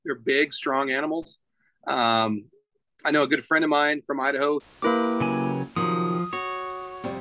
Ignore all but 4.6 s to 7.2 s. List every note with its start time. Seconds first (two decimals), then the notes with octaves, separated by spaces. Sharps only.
4.82 A#3 E4 G4 A#4 B4 D6
5.20 C#3 F#3 G#5
5.76 C3 D#3 F3 F#3 D#6
6.33 F#4 C#5
7.04 F2 C3 G3